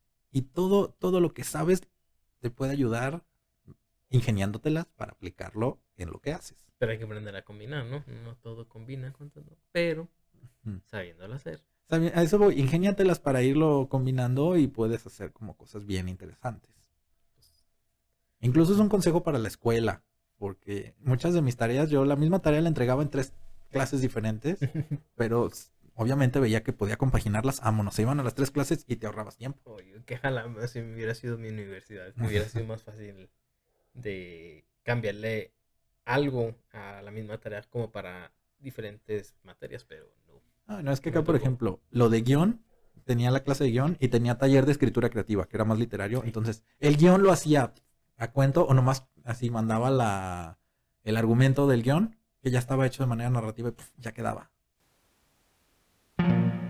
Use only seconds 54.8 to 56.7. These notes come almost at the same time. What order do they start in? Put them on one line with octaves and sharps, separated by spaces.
F3 F#3 A#2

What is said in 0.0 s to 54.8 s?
Y todo, todo lo que sabes te puede ayudar ingeniándotelas para aplicarlo en lo que haces. Pero hay que aprender a combinar, ¿no? No todo combina con todo, pero sabiéndolo hacer. A eso voy, ingéniatelas para irlo combinando y puedes hacer como cosas bien interesantes. Incluso es un consejo para la escuela, porque muchas de mis tareas, yo la misma tarea la entregaba en tres clases diferentes, pero obviamente veía que podía compaginarlas, vámonos, se iban a las tres clases y te ahorrabas tiempo. Oye, que ojalá si hubiera sido mi universidad, me hubiera sido más fácil de cambiarle algo a la misma tarea como para diferentes materias, pero no. Ah, no, es que acá, por ejemplo, lo de guion, tenía la clase de guion y tenía taller de escritura creativa, que era más literario. Entonces, el guion lo hacía a cuento o nomás así mandaba la, el argumento del guion, que ya estaba hecho de manera narrativa y puf, ya quedaba.